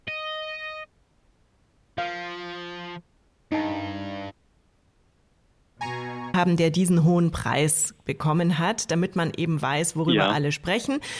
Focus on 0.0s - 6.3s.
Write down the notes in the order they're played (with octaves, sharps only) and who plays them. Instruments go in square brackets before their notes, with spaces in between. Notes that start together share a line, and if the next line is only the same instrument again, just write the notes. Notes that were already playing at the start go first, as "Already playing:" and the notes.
[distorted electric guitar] D#5
[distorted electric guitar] F3 [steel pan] F5
[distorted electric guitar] G2 [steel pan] D#4 A5
[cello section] B2 [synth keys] G#5 A#5 C#6